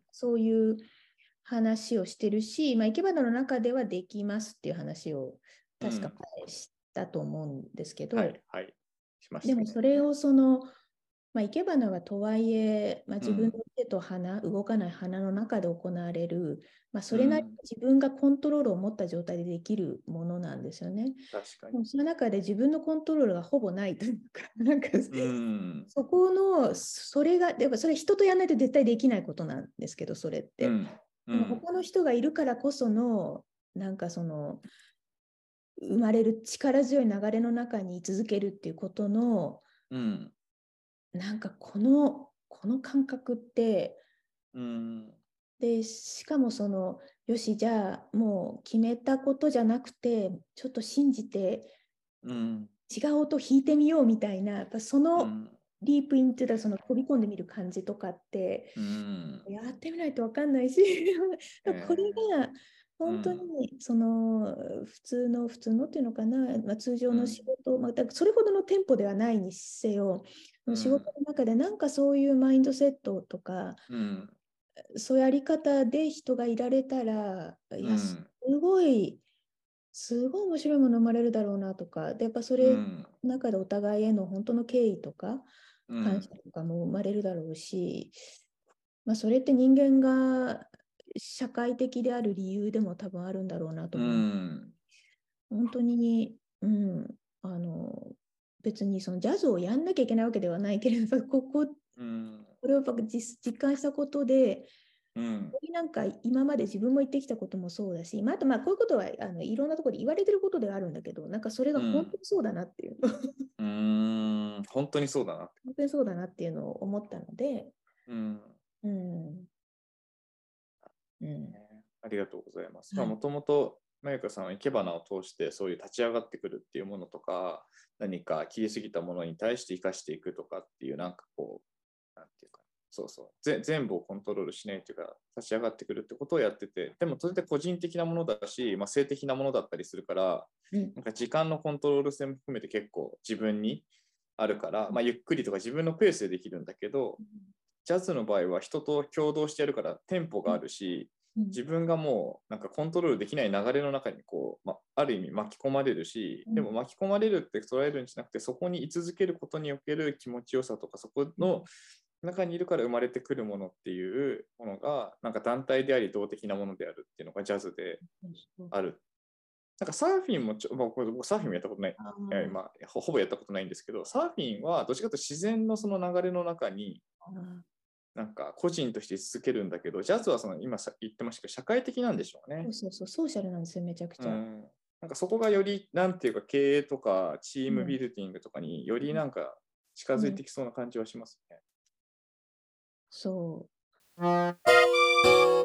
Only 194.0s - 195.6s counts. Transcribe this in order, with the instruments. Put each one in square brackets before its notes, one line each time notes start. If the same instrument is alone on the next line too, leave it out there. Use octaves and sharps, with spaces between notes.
[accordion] F3
[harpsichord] F4 B4 [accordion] D#5 F5
[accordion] D6
[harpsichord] E3 C#4 F#4